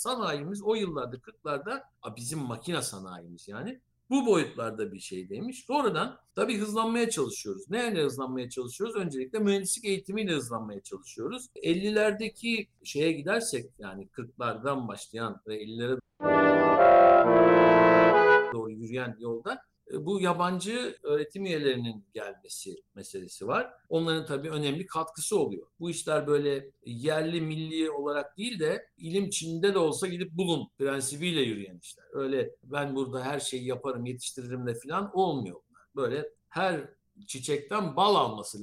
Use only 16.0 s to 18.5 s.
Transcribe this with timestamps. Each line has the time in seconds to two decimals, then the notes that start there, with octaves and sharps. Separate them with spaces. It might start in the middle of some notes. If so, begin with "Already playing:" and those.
16.23 E2 G2 D#3 E3 D4
16.77 G3 F4 C5 C#5 E5 F5
17.24 A#2 F3 A3 E4
18.12 G#4 B4